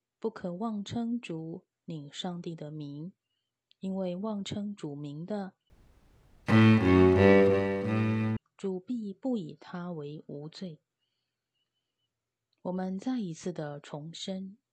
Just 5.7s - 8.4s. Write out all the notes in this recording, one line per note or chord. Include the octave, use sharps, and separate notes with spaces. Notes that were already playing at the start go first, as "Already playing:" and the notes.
A2
F#2
G2
G2
A2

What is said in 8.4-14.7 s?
主必不以他为无罪。我们再一次的重申，